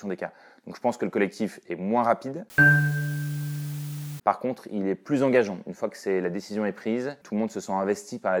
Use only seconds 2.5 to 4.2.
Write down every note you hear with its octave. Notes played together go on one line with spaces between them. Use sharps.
D3 G6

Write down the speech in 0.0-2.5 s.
cas. Donc je pense que le collectif est moins rapide.